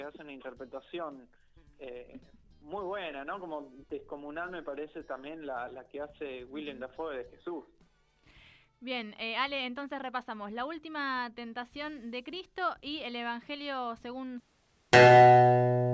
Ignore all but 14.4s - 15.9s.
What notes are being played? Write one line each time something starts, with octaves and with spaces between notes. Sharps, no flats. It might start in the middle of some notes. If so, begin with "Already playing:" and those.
B2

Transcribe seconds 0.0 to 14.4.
hace una interpretación eh, muy buena, ¿no? Como descomunal me parece también la, la que hace William Dafoe de Jesús. Bien, eh, Ale, entonces repasamos la última tentación de Cristo y el Evangelio según